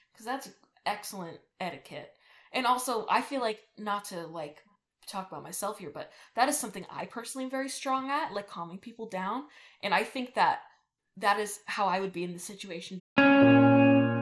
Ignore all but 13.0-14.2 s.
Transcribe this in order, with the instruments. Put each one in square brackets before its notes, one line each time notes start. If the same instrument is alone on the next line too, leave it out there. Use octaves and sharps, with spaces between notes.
[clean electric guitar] C#4 [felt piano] G#6
[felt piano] A#2